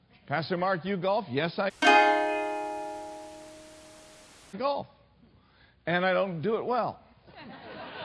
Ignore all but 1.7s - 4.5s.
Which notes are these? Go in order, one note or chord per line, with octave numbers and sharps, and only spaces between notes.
D#4 F4 G#4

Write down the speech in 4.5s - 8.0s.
golf. And I don't do it well.